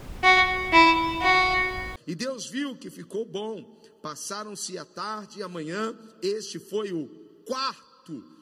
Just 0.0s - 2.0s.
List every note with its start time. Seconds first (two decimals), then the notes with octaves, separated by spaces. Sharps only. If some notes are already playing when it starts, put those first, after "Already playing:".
0.24 F#4
0.73 E4
1.22 F#4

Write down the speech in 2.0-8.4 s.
E Deus viu que ficou bom. Passaram-se a tarde e a manhã. Este foi o quarto,